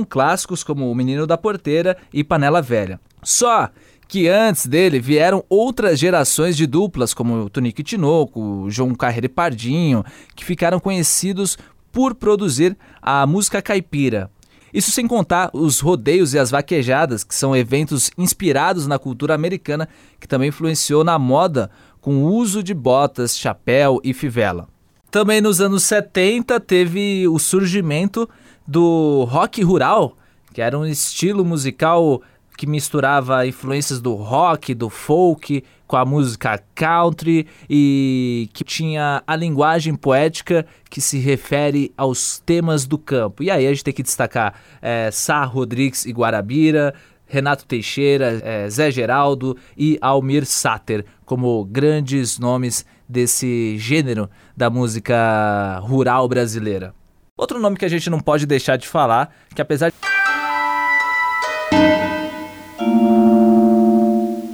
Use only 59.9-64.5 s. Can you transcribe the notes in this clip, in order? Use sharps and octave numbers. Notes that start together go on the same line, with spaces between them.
G4 G5 G6
D4 E6
B5
E6
B4 D#5
D#4 B4 A5 B5
A3 A#3 E4 F4 D5 F5